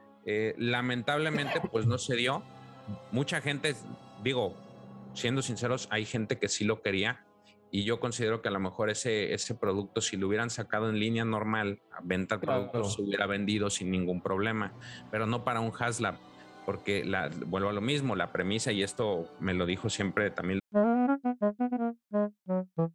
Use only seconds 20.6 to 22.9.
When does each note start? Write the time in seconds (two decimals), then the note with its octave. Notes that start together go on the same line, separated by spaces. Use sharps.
20.74 G#3
20.85 A#3
20.96 B3
21.08 C#4
21.25 B3
21.42 G#3
21.60 B3
21.72 B3
21.78 A#3
22.13 G#3
22.49 F#3
22.78 E3